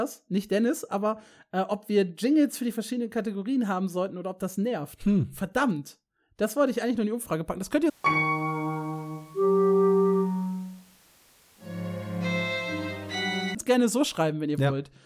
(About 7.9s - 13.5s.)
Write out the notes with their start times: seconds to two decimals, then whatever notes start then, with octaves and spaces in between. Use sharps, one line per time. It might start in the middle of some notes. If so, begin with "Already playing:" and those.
8.04 D#3 C#6 C#7
9.35 F#3 G4
11.59 G#2 F3 C#5
12.21 C5 E5 A5 A6
12.65 G2 D#4
13.09 F#3 G3 F#5 B6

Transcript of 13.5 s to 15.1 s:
uns gerne so schreiben, wenn ihr Ja. wollt.